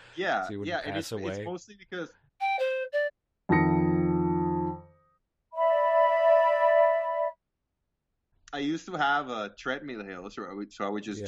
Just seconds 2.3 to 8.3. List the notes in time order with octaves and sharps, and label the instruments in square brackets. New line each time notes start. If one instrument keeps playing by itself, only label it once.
[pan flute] G5
C5
D5
[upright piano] F2 D#3 F3 D#6 A#6 C#7
[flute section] D5 E5 B5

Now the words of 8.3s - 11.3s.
I used to have a treadmill hill, so I would, so I would just Yeah.